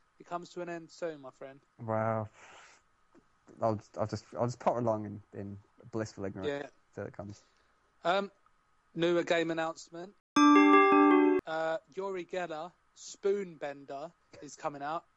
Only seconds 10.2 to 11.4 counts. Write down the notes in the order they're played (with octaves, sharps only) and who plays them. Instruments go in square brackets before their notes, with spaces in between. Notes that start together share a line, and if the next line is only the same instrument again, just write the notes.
[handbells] D4 D6
G4
G4
D4
F#4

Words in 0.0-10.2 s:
It comes to an end soon, my friend. Well, I'll, I'll just I'll just pot along in, in blissful ignorance Yeah. till it comes. Um, newer game announcement.